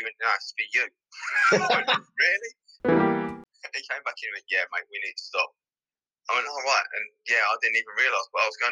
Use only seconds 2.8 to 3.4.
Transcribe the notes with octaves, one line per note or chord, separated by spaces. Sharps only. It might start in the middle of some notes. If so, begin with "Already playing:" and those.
E3 G3 A#3 B3 G4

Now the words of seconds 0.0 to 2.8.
He went, no, it's for you. Went, really?